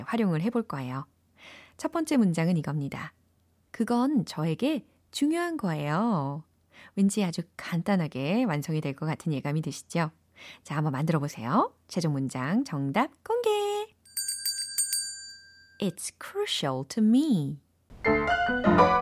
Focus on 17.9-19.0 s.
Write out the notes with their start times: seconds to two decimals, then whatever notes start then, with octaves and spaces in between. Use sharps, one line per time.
18.05 D2 A4 C7
18.27 F5 F#6
18.46 B3 F#6
18.64 F1 G2 F4 D#5
18.78 B4 C#5 F#5 B5 D6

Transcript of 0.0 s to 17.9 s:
활용을 해볼 거예요. 첫 번째 문장은 이겁니다. 그건 저에게 중요한 거예요. 왠지 아주 간단하게 완성이 될것 같은 예감이 드시죠? 자, 한번 만들어 보세요. 최종 문장 정답 공개! It's crucial to me.